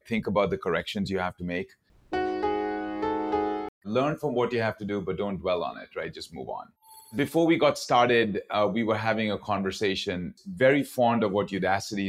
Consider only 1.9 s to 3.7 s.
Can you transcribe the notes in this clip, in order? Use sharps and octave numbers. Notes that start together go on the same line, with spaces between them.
G#2 F#4
G#4
A4
G#4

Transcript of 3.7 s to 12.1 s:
Learn from what you have to do, but don't dwell on it, right? Just move on. Before we got started, uh, we were having a conversation, very fond of what Udacity